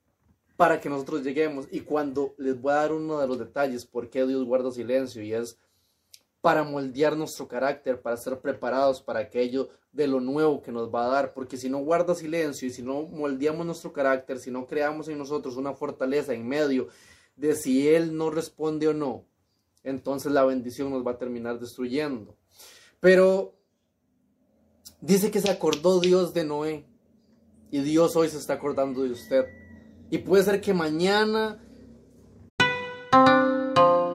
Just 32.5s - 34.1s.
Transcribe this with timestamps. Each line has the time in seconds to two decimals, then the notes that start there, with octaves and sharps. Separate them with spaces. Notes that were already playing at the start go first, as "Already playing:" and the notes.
32.60 B4
33.13 C4
33.26 D4
33.76 F3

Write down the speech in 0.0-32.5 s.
para que nosotros lleguemos. Y cuando les voy a dar uno de los detalles por qué Dios guarda silencio y es para moldear nuestro carácter, para ser preparados para aquello de lo nuevo que nos va a dar, porque si no guarda silencio y si no moldeamos nuestro carácter, si no creamos en nosotros una fortaleza en medio de si Él no responde o no, entonces la bendición nos va a terminar destruyendo. Pero dice que se acordó Dios de Noé y Dios hoy se está acordando de usted. Y puede ser que mañana